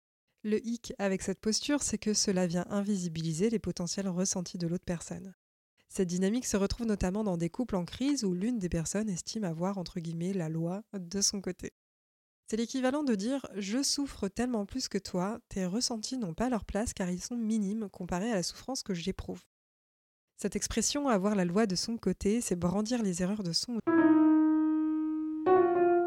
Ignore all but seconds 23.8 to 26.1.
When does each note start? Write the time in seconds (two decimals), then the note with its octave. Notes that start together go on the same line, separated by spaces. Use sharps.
23.87 E4
23.98 D#4
25.46 F#4
25.55 F4
25.75 F4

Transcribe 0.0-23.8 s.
Le hic avec cette posture, c'est que cela vient invisibiliser les potentiels ressentis de l'autre personne. Cette dynamique se retrouve notamment dans des couples en crise où l'une des personnes estime avoir entre guillemets la loi de son côté. C'est l'équivalent de dire je souffre tellement plus que toi, tes ressentis n'ont pas leur place car ils sont minimes comparés à la souffrance que j'éprouve. Cette expression avoir la loi de son côté, c'est brandir les erreurs de son ou